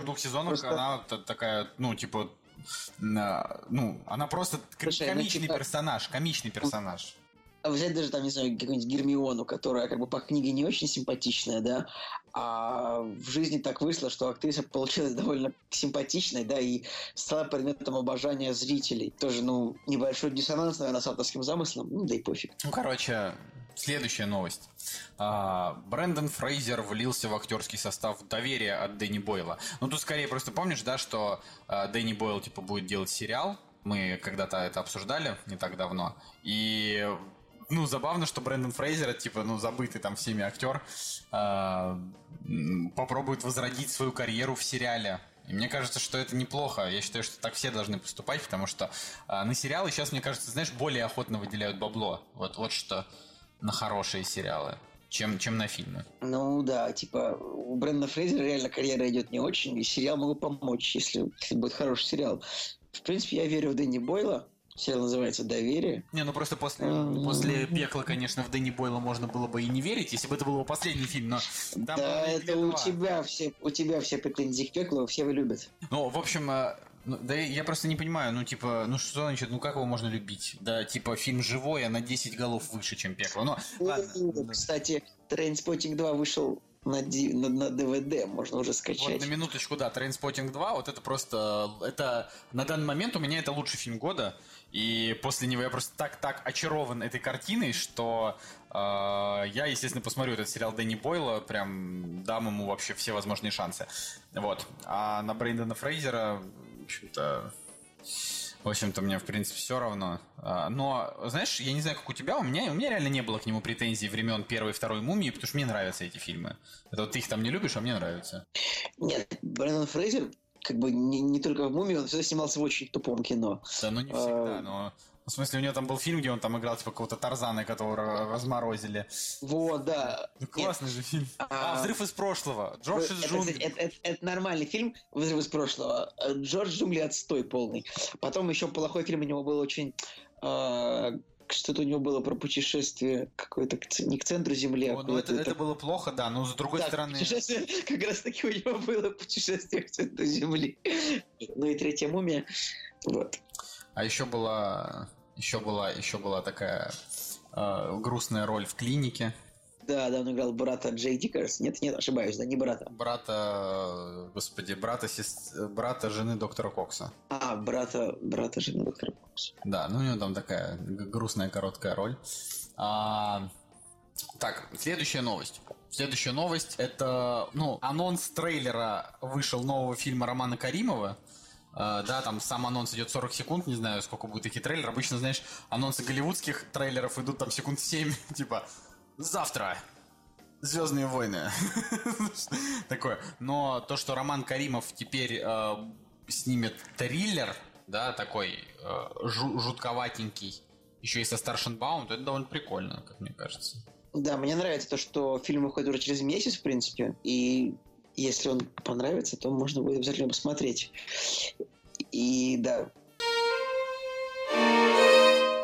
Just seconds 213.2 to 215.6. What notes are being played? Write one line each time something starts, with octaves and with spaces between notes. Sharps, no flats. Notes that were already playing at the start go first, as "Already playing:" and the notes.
Already playing: A#4
C5
A#3 D#4 F#4 A4 A#4 D5
C5 D#5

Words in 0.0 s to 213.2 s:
двух сезонах Просто- она та- такая, ну, типа, ну, она просто Слушай, ну, комичный типа- персонаж, комичный персонаж. Взять даже там, не знаю, какую-нибудь Гермиону, которая как бы по книге не очень симпатичная, да, а в жизни так вышло, что актриса получилась довольно симпатичной, да, и стала предметом обожания зрителей. Тоже, ну, небольшой диссонанс, наверное, с авторским замыслом, ну, да и пофиг. Ну, короче, следующая новость. А, Брэндон Фрейзер влился в актерский состав доверия от Дэнни Бойла. Ну, тут скорее просто помнишь, да, что а, Дэнни Бойл, типа, будет делать сериал. Мы когда-то это обсуждали не так давно. И ну, забавно, что Брэндон Фрейзер, типа, ну, забытый там всеми актер, м, попробует возродить свою карьеру в сериале. И мне кажется, что это неплохо. Я считаю, что так все должны поступать, потому что а, на сериалы сейчас, мне кажется, знаешь, более охотно выделяют бабло. Вот, вот что на хорошие сериалы, чем, чем на фильмы. Ну, да, типа, у Брэндона Фрейзера реально карьера идет не очень, и сериал могу помочь, если, если будет хороший сериал. В принципе, я верю в Дэнни Бойла. Сериал называется «Доверие». Не, ну просто после, Мгм. после пекла, конечно, в Дэнни Бойла можно было бы и не верить, если бы это был его последний фильм, но да, это у два. тебя все, у тебя все претензии к пеклу, все его любят. Ну, в общем, э, ну, да я просто не понимаю, ну, типа, ну что значит, ну как его можно любить? Да, типа, фильм живой, а на 10 голов выше, чем пекло. Ну, ладно. Ну, Кстати, Trainspotting 2 вышел на, на, на DVD, можно уже Вот скачать. на минуточку, да, Trainspotting 2, вот это просто, это, на данный момент у меня это лучший фильм года, и после него я просто так-так очарован этой картиной, что э, я, естественно, посмотрю этот сериал Дэнни Бойла, прям дам ему вообще все возможные шансы. Вот. А на Брэндона Фрейзера, в общем-то, в общем-то, мне, в принципе, все равно. А, Но, знаешь, я не знаю, как у тебя, у меня, у меня реально не было к нему претензий времен первой и второй «Мумии», потому что мне нравятся эти фильмы. Это вот ты их там не любишь, а мне нравятся. Нет, Брэндон Фрейзер, как бы не, не только в «Мумии», он всегда снимался в очень тупом кино. Да, ну не всегда, А. но... В смысле, у него там был фильм, где он там играл типа какого-то Тарзана, которого разморозили. Вот, да. Ну, классный же фильм. А. А, «Взрыв из прошлого». Джордж из это, кстати, джунглей. это, это- это нормальный фильм «Взрыв из прошлого». Э, Джордж Джунгли отстой полный. Потом еще плохой фильм у него был очень... э, что-то у него было про путешествие какое-то не к центру Земли, а Ну, ну, это, куда-то- это было плохо, да, но с другой Да, стороны... путешествие, как раз таки у него было путешествие к центру Земли. Ну и третья мумия. Вот. А еще была... Еще была, еще была такая э, грустная роль в клинике. Да, да, он играл брата Джейди, кажется. Нет, нет, ошибаюсь, да, не брата. Брата, господи, брата, сес- брата жены доктора Кокса. А, брата, брата жены доктора Кокса. Да, ну у него там такая грустная короткая роль. А, так, следующая новость. Следующая новость это, ну, анонс трейлера вышел нового фильма Романа Каримова. А, да, там сам анонс идет 40 секунд, не знаю, сколько будет такие трейлеры. Обычно, знаешь, анонсы голливудских трейлеров идут там секунд 7, типа завтра Звездные войны. Такое. Но то, что Роман Каримов теперь э, снимет триллер, да, такой э, жу- жутковатенький, еще и со Старшенбаум, то это довольно прикольно, как мне кажется. Да, мне нравится то, что фильм выходит уже через месяц, в принципе, и если он понравится, то можно будет обязательно посмотреть. И да,